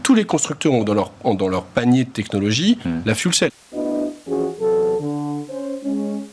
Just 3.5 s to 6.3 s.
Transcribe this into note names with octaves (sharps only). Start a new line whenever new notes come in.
D2 B3 D4 E4 F#4 D#5
F2 E3 C#4 F#4 G#4
E2 C3 F#3 A4
D3
C#4 C5
G#3 C#4